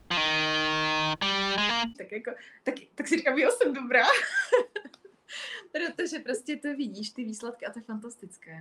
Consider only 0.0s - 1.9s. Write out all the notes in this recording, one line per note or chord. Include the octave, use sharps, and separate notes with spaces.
F3
D#3
G3
G#3
A#3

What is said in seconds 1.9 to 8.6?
tak jako, tak, tak si říkám, jo, jsem dobrá. Protože prostě to vidíš, ty výsledky a to je fantastické,